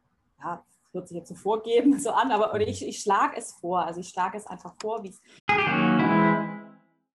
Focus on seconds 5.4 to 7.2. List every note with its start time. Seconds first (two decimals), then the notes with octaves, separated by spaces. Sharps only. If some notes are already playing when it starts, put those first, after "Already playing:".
5.49 G#4
5.58 G4
5.66 D#3 F#3 A#3 C#4 F#4
5.99 E3 G#3 C4 E4